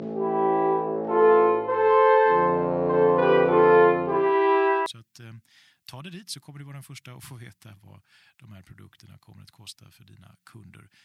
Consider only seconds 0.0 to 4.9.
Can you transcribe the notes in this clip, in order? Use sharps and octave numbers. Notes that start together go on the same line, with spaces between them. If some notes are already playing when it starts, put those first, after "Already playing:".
Already playing: A1 A2 E3
E4 G4
F4 A4
A4 C5
F2 D3
A4 C5
G4 B4
F4 A4
E4 G4